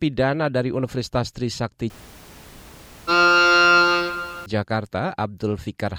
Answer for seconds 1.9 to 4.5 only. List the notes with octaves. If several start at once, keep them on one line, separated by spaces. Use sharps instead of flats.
F3 F6